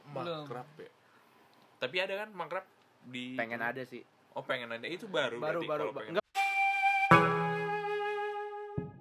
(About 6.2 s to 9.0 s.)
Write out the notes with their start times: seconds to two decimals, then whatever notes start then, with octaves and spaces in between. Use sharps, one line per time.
6.36 G5
7.11 E3 G#4 C#5 G#5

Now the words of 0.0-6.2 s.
Belum. makrab ya tapi ada kan makrab di Pengen ada sih oh pengen ada itu baru Baru, berarti baru kalau pengen Enggak